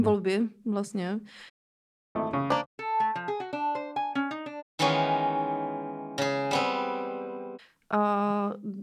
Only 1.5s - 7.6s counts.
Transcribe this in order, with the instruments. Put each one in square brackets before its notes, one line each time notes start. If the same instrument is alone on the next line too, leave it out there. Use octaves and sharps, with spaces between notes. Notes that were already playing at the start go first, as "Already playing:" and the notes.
[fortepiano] G#1 A3 E4
C#3
[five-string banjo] A#3 D4 [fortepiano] C5 D6
[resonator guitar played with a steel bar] A4
A3
F3
G#4
F#4
D4
C5
G#5
C#4
D#4
D4
[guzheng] D#3 E3 G#3 B3 C#4 D#4
C#3 G#4
G3 B3 C4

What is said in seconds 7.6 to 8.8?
A